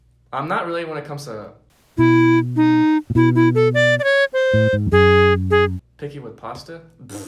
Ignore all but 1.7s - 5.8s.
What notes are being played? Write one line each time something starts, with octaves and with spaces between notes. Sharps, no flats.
B2 E4
D#4
A#2
B2 E4
E4
A4
D5
D5
C#5
C5
A2
G#2
F2
F#2 G#4
G#4